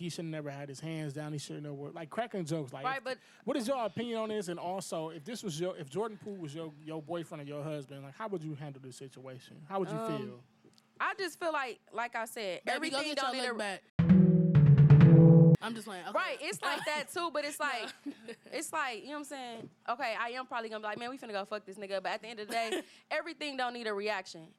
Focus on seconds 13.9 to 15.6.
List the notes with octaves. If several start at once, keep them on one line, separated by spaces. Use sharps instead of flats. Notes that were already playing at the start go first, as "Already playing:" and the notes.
E3
F#3
D3
C#3
D3
D3
E3